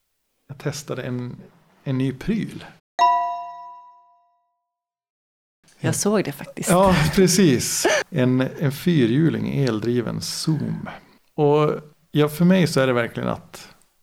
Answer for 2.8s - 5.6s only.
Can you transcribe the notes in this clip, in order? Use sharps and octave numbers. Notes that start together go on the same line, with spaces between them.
F5 B5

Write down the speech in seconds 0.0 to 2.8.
Jag testade en, en ny pryl.